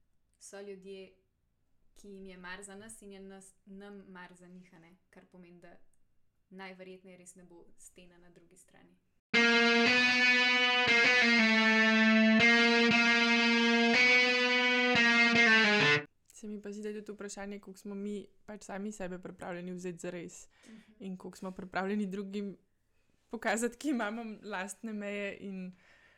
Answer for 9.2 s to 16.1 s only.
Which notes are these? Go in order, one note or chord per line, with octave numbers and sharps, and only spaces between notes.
A#3
B3
A#3
B3
A#3
A3
A#3
A#3
B3
A#3
A#3
A3
G#3
D3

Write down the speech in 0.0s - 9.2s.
so ljudje, ki jim je mar za nas in je nas, nam mar za njih, ne? kar pomeni, da najverjetneje res ne bo stena na drugi strani.